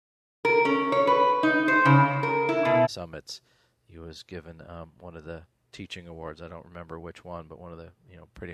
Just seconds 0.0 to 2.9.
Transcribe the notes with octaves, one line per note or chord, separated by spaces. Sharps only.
A#4
C#4
C#5
B4
D#4
C5
C#3
A#4
E4
B2